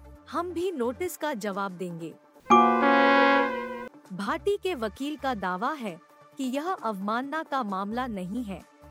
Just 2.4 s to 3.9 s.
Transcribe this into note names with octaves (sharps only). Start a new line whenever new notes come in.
A#3 F4 F#4 B4 C5 G#5 D6
C#4